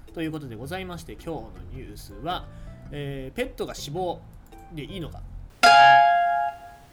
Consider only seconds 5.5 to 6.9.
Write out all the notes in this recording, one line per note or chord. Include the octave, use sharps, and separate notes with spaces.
F5 G#5